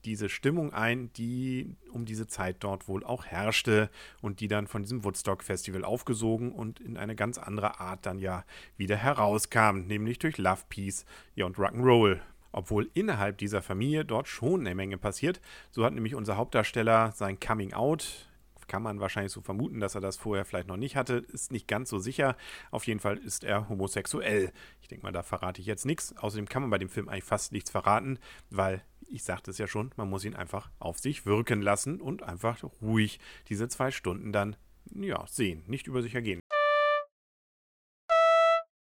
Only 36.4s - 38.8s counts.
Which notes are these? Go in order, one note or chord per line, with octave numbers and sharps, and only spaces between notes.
D5
E5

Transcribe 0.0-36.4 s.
diese Stimmung ein, die um diese Zeit dort wohl auch herrschte und die dann von diesem Woodstock Festival aufgesogen und in eine ganz andere Art dann ja wieder herauskam, nämlich durch Love, Peace ja, und Rock'n'Roll. Obwohl innerhalb dieser Familie dort schon eine Menge passiert. So hat nämlich unser Hauptdarsteller sein Coming Out kann man wahrscheinlich so vermuten, dass er das vorher vielleicht noch nicht hatte. Ist nicht ganz so sicher. Auf jeden Fall ist er homosexuell. Ich denke mal, da verrate ich jetzt nichts. Außerdem kann man bei dem Film eigentlich fast nichts verraten, weil ich sagte es ja schon, man muss ihn einfach auf sich wirken lassen und einfach ruhig diese zwei Stunden dann ja, sehen, nicht über sich ergehen